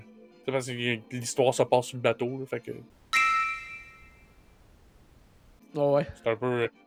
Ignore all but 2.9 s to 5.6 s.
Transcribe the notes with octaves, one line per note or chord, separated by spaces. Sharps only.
E6 A#6 C7 D7 E7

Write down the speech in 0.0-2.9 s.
Tu sais, parce que l'histoire se passe sur le bateau, là, fait que